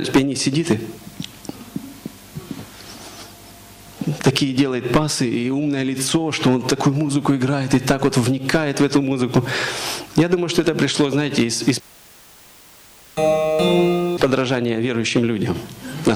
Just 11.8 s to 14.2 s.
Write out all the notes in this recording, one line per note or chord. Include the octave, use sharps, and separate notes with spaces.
D#3
F3